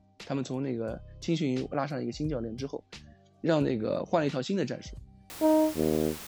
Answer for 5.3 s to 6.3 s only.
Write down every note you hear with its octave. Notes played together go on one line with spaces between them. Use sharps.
D#4
D#2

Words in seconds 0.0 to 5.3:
他们从那个青训营拉上了一个新教练之后，让那个换了一套新的战术，